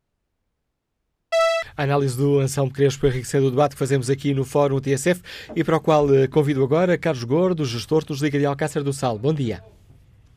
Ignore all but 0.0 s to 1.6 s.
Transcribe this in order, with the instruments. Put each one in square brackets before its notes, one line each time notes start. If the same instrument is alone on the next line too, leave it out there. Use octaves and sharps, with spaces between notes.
[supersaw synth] E5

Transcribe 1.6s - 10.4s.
A análise do Anselmo Crespo enriquecer o debate que fazemos aqui no Fórum TSF e para o qual convido agora Carlos Gordo, gestor dos Liga de Alcácer do Sal. Bom dia.